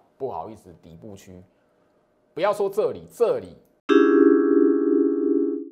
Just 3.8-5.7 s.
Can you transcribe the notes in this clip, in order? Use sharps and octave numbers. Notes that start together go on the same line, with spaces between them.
C#4 D4 E4 F4 G4 G#4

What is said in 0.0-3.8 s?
不好意思，底部区，不要说这里，这里